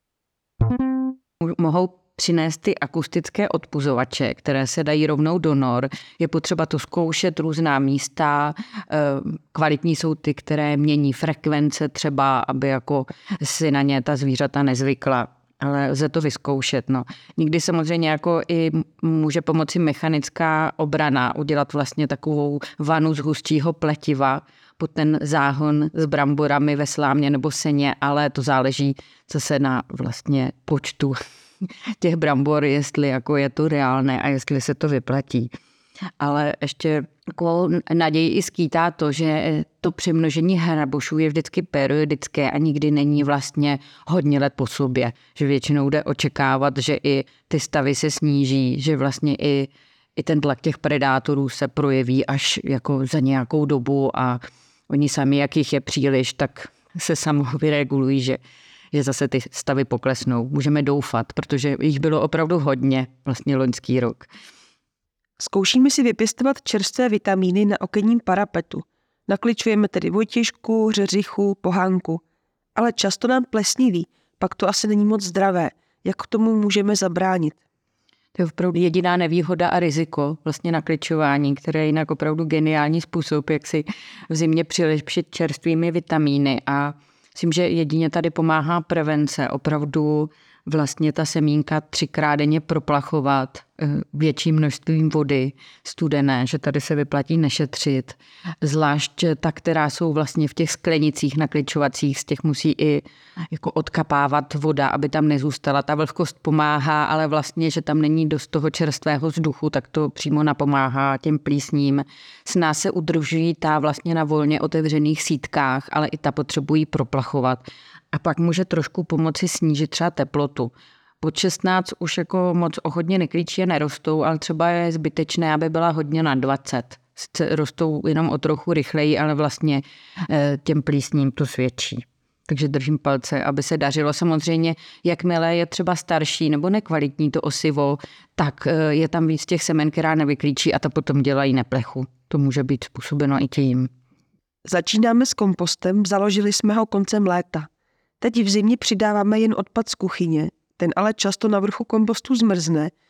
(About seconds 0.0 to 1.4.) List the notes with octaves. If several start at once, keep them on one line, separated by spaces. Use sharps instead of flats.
A2
B3
C4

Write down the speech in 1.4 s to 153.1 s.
mohou přinést ty akustické odpuzovače, které se dají rovnou do nor. Je potřeba to zkoušet, různá místa. Eh, kvalitní jsou ty, které mění frekvence třeba, aby jako si na ně ta zvířata nezvykla ale lze to vyzkoušet. No. Někdy samozřejmě jako i může pomoci mechanická obrana, udělat vlastně takovou vanu z hustšího pletiva pod ten záhon s bramborami ve slámě nebo seně, ale to záleží zase na vlastně počtu těch brambor, jestli jako je to reálné a jestli se to vyplatí ale ještě takovou naději i skýtá to, že to přemnožení hrabošů je vždycky periodické a nikdy není vlastně hodně let po sobě. Že většinou jde očekávat, že i ty stavy se sníží, že vlastně i, i ten tlak těch predátorů se projeví až jako za nějakou dobu a oni sami, jak jich je příliš, tak se samo vyregulují, že že zase ty stavy poklesnou. Můžeme doufat, protože jich bylo opravdu hodně vlastně loňský rok. Zkoušíme si vypěstovat čerstvé vitamíny na okenním parapetu. Nakličujeme tedy vojtěžku, řeřichu, pohánku. Ale často nám plesniví, pak to asi není moc zdravé. Jak k tomu můžeme zabránit? To je opravdu jediná nevýhoda a riziko vlastně nakličování, které je jinak opravdu geniální způsob, jak si v zimě přilepšit čerstvými vitamíny a myslím, že jedině tady pomáhá prevence, opravdu vlastně ta semínka třikrát denně proplachovat eh, větším množstvím vody studené, že tady se vyplatí nešetřit. Zvlášť ta, která jsou vlastně v těch sklenicích nakličovacích, z těch musí i jako odkapávat voda, aby tam nezůstala. Ta vlhkost pomáhá, ale vlastně, že tam není dost toho čerstvého vzduchu, tak to přímo napomáhá těm plísním. S nás se udržují ta vlastně na volně otevřených sítkách, ale i ta potřebují proplachovat. A pak může trošku pomoci snížit třeba teplotu. Pod 16 už jako moc ochodně neklíčí a nerostou, ale třeba je zbytečné, aby byla hodně na 20. Sice rostou jenom o trochu rychleji, ale vlastně eh, těm plísním to svědčí. Takže držím palce, aby se dařilo. Samozřejmě, jakmile je třeba starší nebo nekvalitní to osivo, tak eh, je tam víc těch semen, která nevyklíčí a to potom dělají neplechu. To může být způsobeno i tím. Začínáme s kompostem, založili jsme ho koncem léta. Teď v zimě přidáváme jen odpad z kuchyně, ten ale často na vrchu kompostu zmrzne,